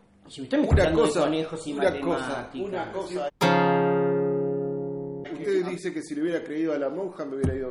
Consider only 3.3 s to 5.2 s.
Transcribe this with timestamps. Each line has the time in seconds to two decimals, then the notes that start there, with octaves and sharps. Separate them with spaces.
3.41 C#3 F3 D#4 G#4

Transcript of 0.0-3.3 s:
Si usted me está Una de cosa, conejos y una cosa, una cosa.